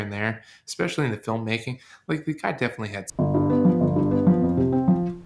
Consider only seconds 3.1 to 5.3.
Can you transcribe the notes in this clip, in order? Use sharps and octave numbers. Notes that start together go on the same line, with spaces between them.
G1
G2
B3
F3
G1
G2
B3
F3
F2
C3
C4
F3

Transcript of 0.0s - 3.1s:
and there, especially in the filmmaking. Like the guy definitely had